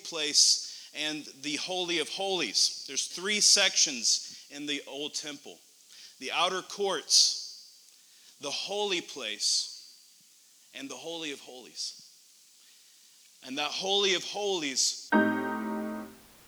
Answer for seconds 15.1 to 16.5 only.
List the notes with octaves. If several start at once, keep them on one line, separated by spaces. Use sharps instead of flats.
A2 C4 D#4 G4 A#5 G6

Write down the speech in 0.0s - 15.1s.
place and the Holy of Holies. There's three sections in the old temple the outer courts, the holy place, and the Holy of Holies. And that Holy of Holies